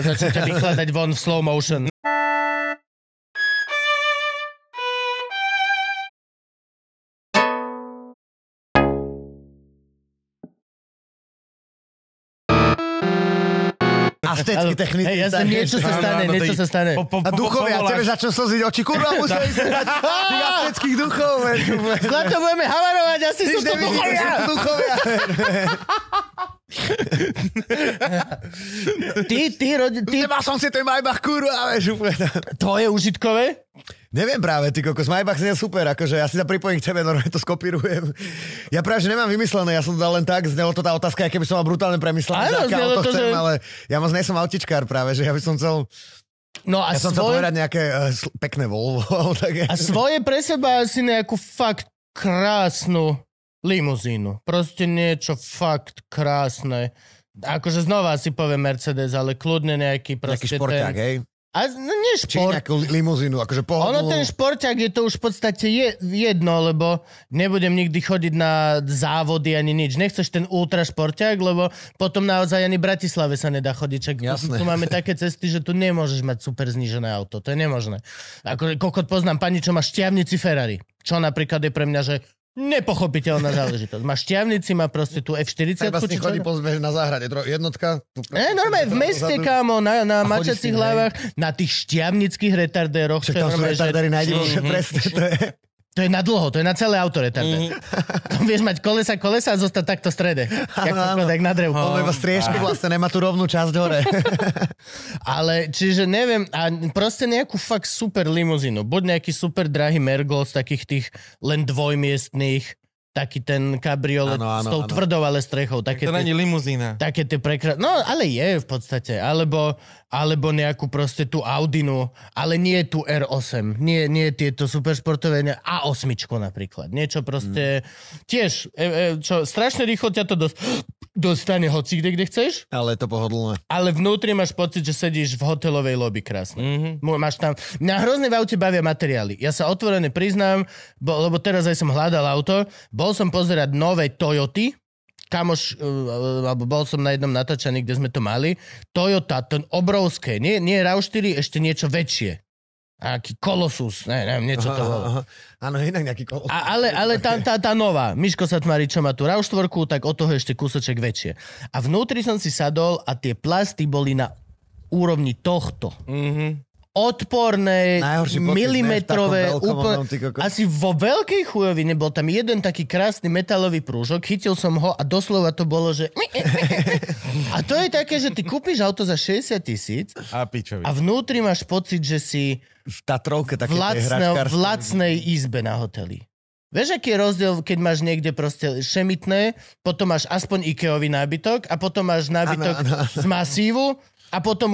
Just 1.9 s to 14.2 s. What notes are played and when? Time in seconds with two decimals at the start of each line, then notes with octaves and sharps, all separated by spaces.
2.05 D4 E5 A5
3.37 G#6
3.70 D5
4.76 B4
5.32 G5
7.34 B3 A4 C#5 D#5 A5
8.75 C#2 G#4
12.49 D#2 A#2 A3 E4 D5 D#6
12.78 E4
13.02 F3 G3
13.81 B2 F3 G#3 F#4 C#6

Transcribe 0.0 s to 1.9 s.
a začnú ťa vykladať von v slow motion.